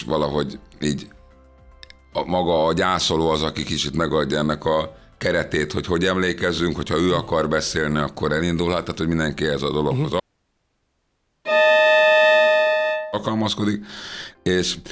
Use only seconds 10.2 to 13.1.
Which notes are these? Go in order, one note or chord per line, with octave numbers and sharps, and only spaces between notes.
D#5 A5